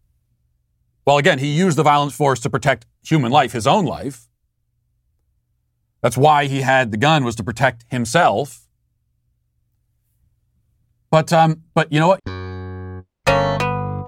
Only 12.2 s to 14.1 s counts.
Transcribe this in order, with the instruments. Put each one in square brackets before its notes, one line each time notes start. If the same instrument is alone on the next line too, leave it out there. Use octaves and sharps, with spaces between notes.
[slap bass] F#2
[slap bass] G1 D3 [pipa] A3 A#3 C#4
[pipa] B3